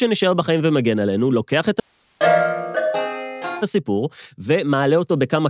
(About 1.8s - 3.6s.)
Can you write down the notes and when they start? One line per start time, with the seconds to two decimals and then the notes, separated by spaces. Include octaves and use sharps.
2.21 E3 F3 A#3 D5 D#5 F5
2.74 C5 D#5
2.94 C4 G#4
3.42 B2 F4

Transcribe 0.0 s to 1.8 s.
שנשאר בחיים ומגן עלינו, לוקח את